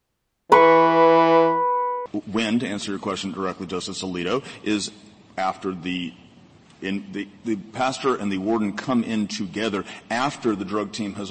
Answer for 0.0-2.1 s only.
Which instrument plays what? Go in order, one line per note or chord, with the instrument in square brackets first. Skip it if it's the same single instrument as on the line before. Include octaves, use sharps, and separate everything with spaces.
[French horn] E3 [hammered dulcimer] B4 B5 C#6